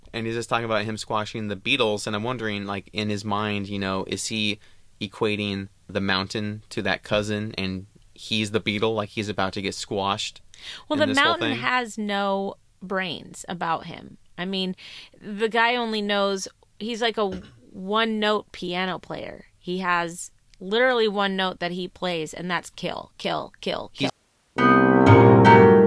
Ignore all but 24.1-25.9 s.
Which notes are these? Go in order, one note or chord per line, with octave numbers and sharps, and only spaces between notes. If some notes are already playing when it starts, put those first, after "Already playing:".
C2 B3 G6 C7 D#7
G2 A#2 G#3 C#4 A#4
F#3 A3 D#4 G4 A#4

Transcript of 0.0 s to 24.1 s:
and he's just talking about him squashing the beetles, and I'm wondering, like in his mind, you know, is he equating the mountain to that cousin, and he's the beetle, like he's about to get squashed? Well, the mountain has no brains about him. I mean, the guy only knows he's like a one note piano player. He has literally one note that he plays, and that's kill, kill, kill, kill.